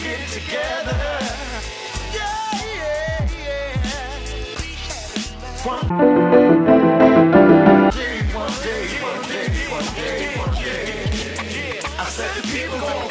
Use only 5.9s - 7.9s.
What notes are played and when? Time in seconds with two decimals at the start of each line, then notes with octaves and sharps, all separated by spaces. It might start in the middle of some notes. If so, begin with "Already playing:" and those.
Already playing: F3
5.99 B3 D4
6.16 F3
6.32 B3 D4
6.49 E3
6.66 A3 C4 E4
6.83 E3
6.99 A3 C4 E4
7.16 E3
7.32 G3 D4 F4
7.49 E3
7.66 G3 D4 F4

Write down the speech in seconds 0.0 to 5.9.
get together. Yeah, yeah, yeah. One